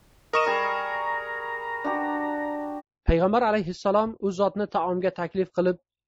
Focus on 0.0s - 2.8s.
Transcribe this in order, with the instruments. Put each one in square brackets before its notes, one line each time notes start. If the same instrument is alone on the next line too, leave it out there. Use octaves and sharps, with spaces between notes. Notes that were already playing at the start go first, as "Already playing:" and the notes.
[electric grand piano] A#4 C#6 E7 [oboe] D#5
[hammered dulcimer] G3 G#4 [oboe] A#5
[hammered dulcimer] D4 F#4 G4